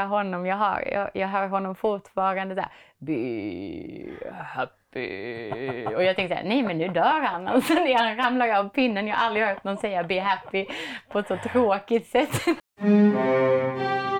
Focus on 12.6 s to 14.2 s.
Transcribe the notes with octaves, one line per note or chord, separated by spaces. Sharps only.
G#3
C3
G4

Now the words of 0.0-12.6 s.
honom. Jag hör, jag, jag hör honom fortfarande där. Be happy happy. Och jag tänkte så här, nej men nu dör han. Alltså, han ramlar av pinnen. Jag har aldrig hört någon säga be happy på ett så tråkigt sätt